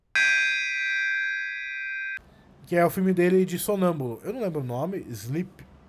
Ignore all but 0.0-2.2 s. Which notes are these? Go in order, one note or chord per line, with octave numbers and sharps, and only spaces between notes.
G6 G#6 B6 C7 D7 D#7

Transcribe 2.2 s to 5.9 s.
Que é o filme dele de Sonâmbulo. Eu não lembro o nome. Sleep,